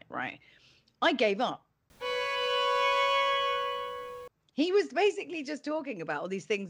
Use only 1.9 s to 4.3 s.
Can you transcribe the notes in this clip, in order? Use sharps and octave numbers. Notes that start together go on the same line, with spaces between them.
B4 C#5